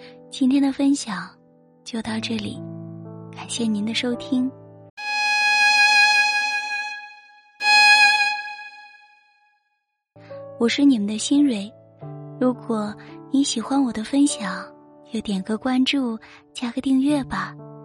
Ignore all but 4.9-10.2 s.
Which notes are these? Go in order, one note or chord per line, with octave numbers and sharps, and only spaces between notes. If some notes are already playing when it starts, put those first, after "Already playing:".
G#5
G#5